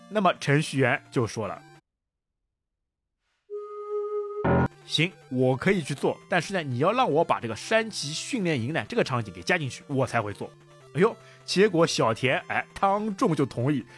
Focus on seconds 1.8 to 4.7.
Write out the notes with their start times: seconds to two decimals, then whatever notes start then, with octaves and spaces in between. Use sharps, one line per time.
3.50 G#4
4.45 F1 C#5